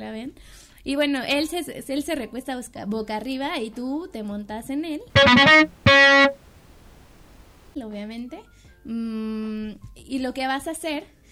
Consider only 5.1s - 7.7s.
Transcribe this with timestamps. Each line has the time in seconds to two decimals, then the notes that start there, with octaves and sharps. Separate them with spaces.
5.16 C#4
5.27 B3
5.37 C#4
5.47 D#4
5.87 C#4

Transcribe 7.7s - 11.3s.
obviamente. Mm, y lo que vas a hacer